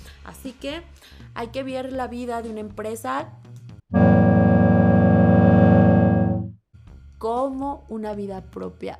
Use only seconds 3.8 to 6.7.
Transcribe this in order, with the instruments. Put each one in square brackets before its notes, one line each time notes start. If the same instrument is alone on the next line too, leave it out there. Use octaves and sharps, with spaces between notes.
[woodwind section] F2 A2 E3 F#3 G3 A#3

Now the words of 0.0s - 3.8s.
Así que hay que ver la vida de una empresa